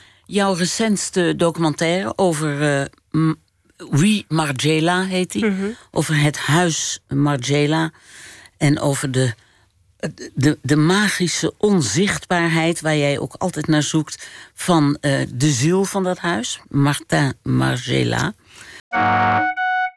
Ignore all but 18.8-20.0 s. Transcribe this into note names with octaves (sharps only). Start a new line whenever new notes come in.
G#2 F#3 A#3 F#5
F#5